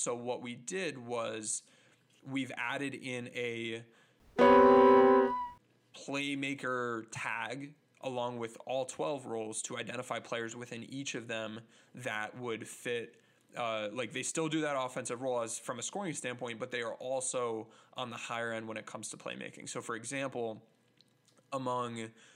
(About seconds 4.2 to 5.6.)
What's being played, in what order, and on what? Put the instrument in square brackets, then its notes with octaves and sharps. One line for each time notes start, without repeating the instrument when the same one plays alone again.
[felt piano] B3 C#5 [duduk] C4 [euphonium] G4 [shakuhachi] B5